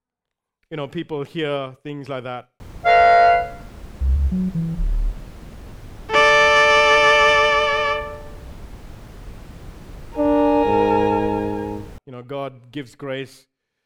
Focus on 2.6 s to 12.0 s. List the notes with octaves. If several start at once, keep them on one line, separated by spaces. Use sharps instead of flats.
A4 B4 C#5 D#5 F5
C2
C#2
F#3
E3
D1
A4 D5
D4 A#4 G#5
G#2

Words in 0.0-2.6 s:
you know, people hear things like that.